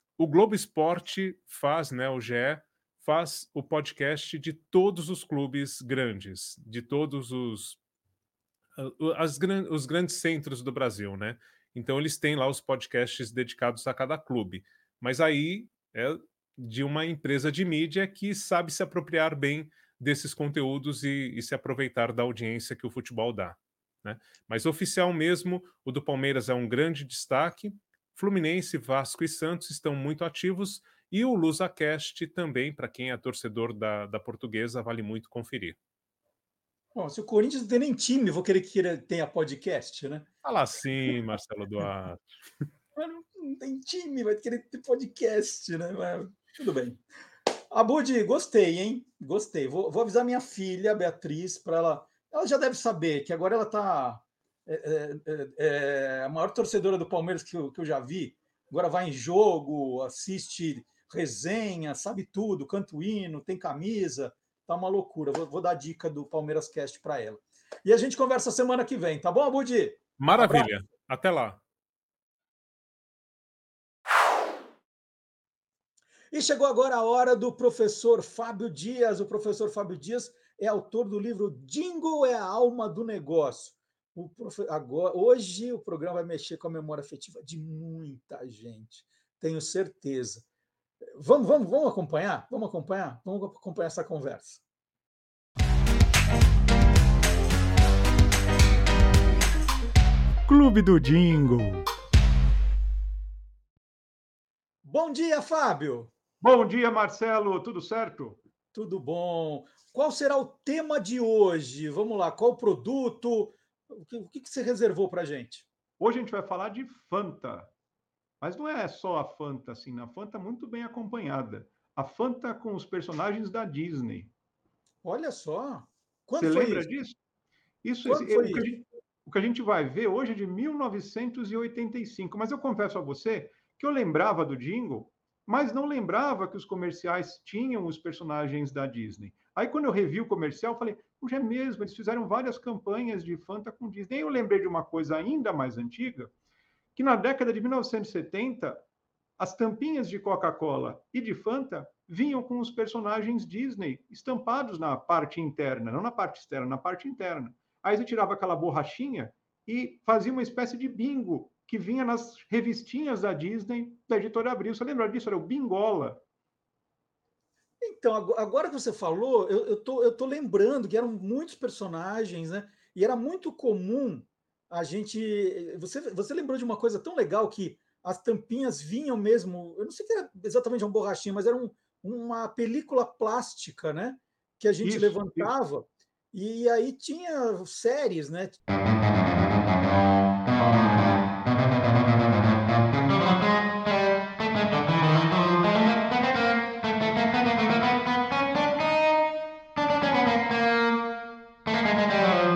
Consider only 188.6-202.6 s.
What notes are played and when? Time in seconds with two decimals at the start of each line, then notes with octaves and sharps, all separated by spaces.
188.69 G2
188.86 A2
189.02 G#2
189.14 F#2
189.26 F2
189.38 G2
189.51 G#2
189.67 F#2
189.83 G2
190.47 B2
190.60 A#2
190.72 A2
190.85 G#2
190.97 G2
191.47 B2
191.59 C3
191.71 B2
191.84 A#2
191.95 B2
192.08 A#2
192.19 A#2
192.32 G#2
192.44 A2
192.69 A#2
192.93 C#3
193.10 G3
193.21 F3
193.26 F#3
193.42 G#3
193.87 G#3
193.91 G3
194.40 A3
194.56 G#3
194.73 D3
194.88 E3
195.03 D#3
195.15 E3
195.32 F#3
195.38 F3
195.64 G#3
195.75 A3
195.87 A#3
196.11 B3
196.23 C4
196.36 A#3
196.84 A3
197.01 A3
197.17 A#3
197.34 B3
197.46 A#3
197.58 A3
197.70 A#3
197.83 B3
198.07 B3
198.32 C#4
198.56 D4
198.80 D#4
199.77 D4
199.90 D4
200.03 C#4
200.14 B3
200.27 A#3
200.51 A#3
201.67 A3
201.74 A#3
201.85 G#3
201.98 G#3
202.10 G3
202.22 F#3
202.32 F3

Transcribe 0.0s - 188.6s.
o Globo Esporte faz, né, o GE faz o podcast de todos os clubes grandes, de todos os as, os grandes centros do Brasil, né? Então eles têm lá os podcasts dedicados a cada clube. Mas aí é de uma empresa de mídia que sabe se apropriar bem desses conteúdos e, e se aproveitar da audiência que o futebol dá. Né? Mas oficial mesmo, o do Palmeiras é um grande destaque. Fluminense, Vasco e Santos estão muito ativos e o LusaCast também, para quem é torcedor da, da portuguesa, vale muito conferir. Bom, se o Corinthians não tem nem time, vou querer que ele tenha podcast, né? Fala assim, Marcelo Duarte. não tem time, vai querer ter podcast, né? Tudo bem. Abud, gostei, hein? Gostei. Vou, vou avisar minha filha, Beatriz, para ela. Ela já deve saber que agora ela está é, é, é, é, a maior torcedora do Palmeiras que eu, que eu já vi. Agora vai em jogo, assiste resenha, sabe tudo, canta o hino, tem camisa, tá uma loucura. Vou, vou dar dica do Palmeiras Cast para ela. E a gente conversa semana que vem, tá bom, Abudi? Maravilha. Até lá. E chegou agora a hora do professor Fábio Dias. O professor Fábio Dias é autor do livro Dingo é a alma do negócio. O profe... agora, hoje o programa vai mexer com a memória afetiva de muita gente, tenho certeza. Vamos, vamos, vamos acompanhar? Vamos acompanhar? Vamos acompanhar essa conversa. Clube do Dingo. Bom dia, Fábio. Bom dia, Marcelo. Tudo certo? Tudo bom. Qual será o tema de hoje? Vamos lá. Qual o produto? O que, o que você reservou para a gente? Hoje a gente vai falar de Fanta. Mas não é só a Fanta, assim. A Fanta muito bem acompanhada. A Fanta com os personagens da Disney. Olha só. Quando você lembra isso? disso? Isso, esse, é, o, que gente, o que a gente vai ver hoje é de 1985. Mas eu confesso a você que eu lembrava do jingle mas não lembrava que os comerciais tinham os personagens da Disney. Aí, quando eu revi o comercial, falei, puxa, é mesmo, eles fizeram várias campanhas de Fanta com Disney. E eu lembrei de uma coisa ainda mais antiga, que na década de 1970, as tampinhas de Coca-Cola e de Fanta vinham com os personagens Disney estampados na parte interna, não na parte externa, na parte interna. Aí você tirava aquela borrachinha e fazia uma espécie de bingo que vinha nas revistinhas da Disney, da editora Abril. Você lembra disso? Era o Bingola. Então, agora que você falou, eu, eu, tô, eu tô lembrando que eram muitos personagens, né? E era muito comum a gente. Você, você lembrou de uma coisa tão legal que as tampinhas vinham mesmo. Eu não sei se era exatamente uma borrachinha, mas era um, uma película plástica, né? Que a gente isso, levantava. Isso. E aí tinha séries, né?